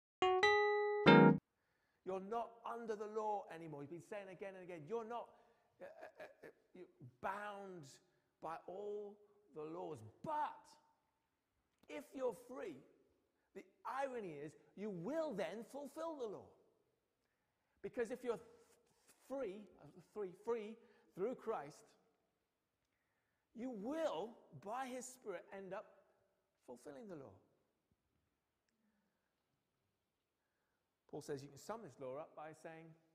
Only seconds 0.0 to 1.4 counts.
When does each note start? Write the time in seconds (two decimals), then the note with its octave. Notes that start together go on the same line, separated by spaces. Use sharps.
0.22 F#4
0.43 G#4 B6
1.06 D#3 F#3 G#3 B3 C#4 A#4